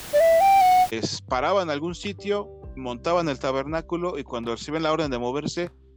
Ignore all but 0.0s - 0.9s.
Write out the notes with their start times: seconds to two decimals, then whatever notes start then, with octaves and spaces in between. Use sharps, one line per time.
0.13 D5
0.20 E5
0.41 G5
0.61 F#5